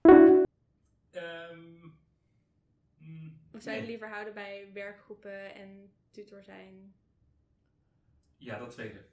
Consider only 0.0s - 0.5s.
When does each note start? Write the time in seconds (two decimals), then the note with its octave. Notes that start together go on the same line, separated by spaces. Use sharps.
0.05 E4
0.09 F#4
0.12 D4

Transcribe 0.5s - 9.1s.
ehm, mm, Of zou je nee. liever houden bij werkgroepen en tutor zijn? Ja, dat tweede.